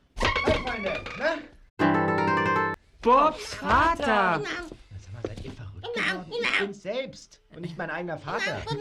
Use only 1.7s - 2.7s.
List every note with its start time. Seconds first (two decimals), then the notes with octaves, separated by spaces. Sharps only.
1.79 G2 E3 G3 C5
1.94 A4
2.08 A4
2.18 A#4
2.27 C5
2.37 D5
2.46 C5
2.56 A4